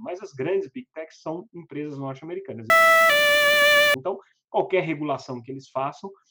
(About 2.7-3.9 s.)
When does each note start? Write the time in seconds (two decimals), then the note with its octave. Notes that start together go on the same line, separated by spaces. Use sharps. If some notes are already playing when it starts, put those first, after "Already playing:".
Already playing: E5
3.09 D5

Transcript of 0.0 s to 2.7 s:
Mas as grandes big techs são empresas norte-americanas.